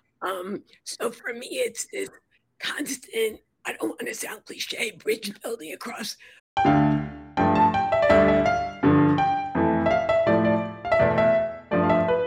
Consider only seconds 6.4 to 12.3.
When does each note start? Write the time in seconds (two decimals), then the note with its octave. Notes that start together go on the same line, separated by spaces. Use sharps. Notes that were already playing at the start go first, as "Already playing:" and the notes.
6.57 G5
6.65 D2 D3 A3 F5
7.37 G2 F3 A3 G5
7.55 A5
7.74 G5
7.92 E5
8.02 D5
8.09 D2 D3 G3 E5
8.28 E5
8.46 F5
8.83 G2 D3 F3
9.18 G5
9.55 F2 E3 A3
9.86 E5
9.91 F5
10.09 E5
10.26 A2 F3 A3 D5
10.45 D5
10.85 F5
10.92 E5
10.99 E2 B2 A3 D5
11.18 E5
11.71 G2 F3 A3 D5
11.83 F5
11.89 E5
12.08 B4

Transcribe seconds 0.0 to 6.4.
Um, so for me, it's this constant, I don't want to sound cliche, bridge building across